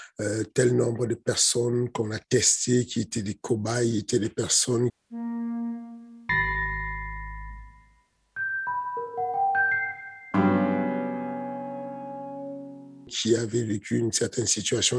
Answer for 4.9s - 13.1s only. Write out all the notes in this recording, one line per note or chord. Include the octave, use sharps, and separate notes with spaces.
A#3
G#1 B5 A6 A#6 C7
G6
B5
A#4
F#5
G5
G6
C7
G2 C#3 F#3 B3 C#4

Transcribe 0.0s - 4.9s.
euh, tel nombre de personnes qu'on a testées, qui étaient des cobayes, étaient des personnes